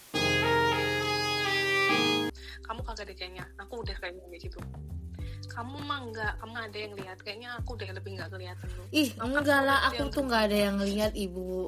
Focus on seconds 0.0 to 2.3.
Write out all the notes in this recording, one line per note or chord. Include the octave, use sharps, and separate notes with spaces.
F2 C3 D#3 G#3 G#4
A#4
G#4
G#4
G4
G#2 D#3 A#3 G#4